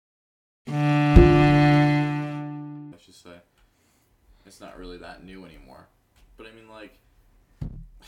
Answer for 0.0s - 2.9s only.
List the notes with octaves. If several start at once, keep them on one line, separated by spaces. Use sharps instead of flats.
D3
F4